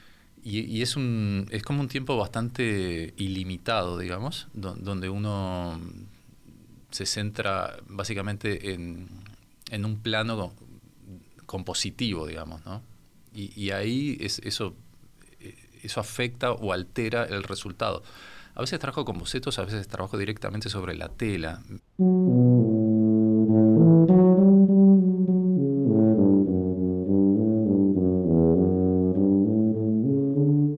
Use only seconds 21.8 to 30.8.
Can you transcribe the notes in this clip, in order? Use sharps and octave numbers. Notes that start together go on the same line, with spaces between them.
F#3
B2
A2
A2
E3
F#3
G3
G3
F#3
F#3
C#3
A2
G2
F#2
F#2
G2
A2
G2
F#2
E2
F#2
G2
A2
A2
C#3
D3